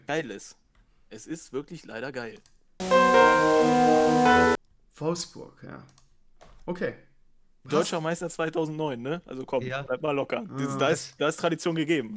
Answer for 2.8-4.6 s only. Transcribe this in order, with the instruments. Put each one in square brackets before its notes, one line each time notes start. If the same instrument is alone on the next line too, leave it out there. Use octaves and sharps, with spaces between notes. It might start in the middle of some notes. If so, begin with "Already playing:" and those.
Already playing: [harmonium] F#3
[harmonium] B3 [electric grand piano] C5
[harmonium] D#3 [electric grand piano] A#4 C5
[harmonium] D#3
B3
D#3
B3
[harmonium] E2 [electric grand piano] A4 B4